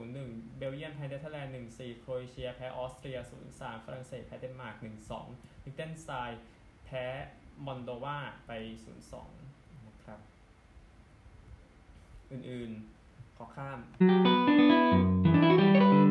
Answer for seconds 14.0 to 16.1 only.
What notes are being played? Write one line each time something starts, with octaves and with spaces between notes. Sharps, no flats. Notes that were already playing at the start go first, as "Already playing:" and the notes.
Already playing: F#3
G4
B3 B4
D4
B3
E4
F#2
E3
D4
E4
F#4
G3 G4
C#5
B4
D3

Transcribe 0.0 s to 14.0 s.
0-1 เบลเยียมแพ้เนเธอร์แลนด์ 1-4 โครเอเชียแพ้ออสเตรีย 0-3 ฝรั่งเศสแพ้เดนมาร์ก 1-2 ลิกเทนสไตน์ แพ้มอลโดวาไป 0-2นะครับ อื่นๆ ขอข้าม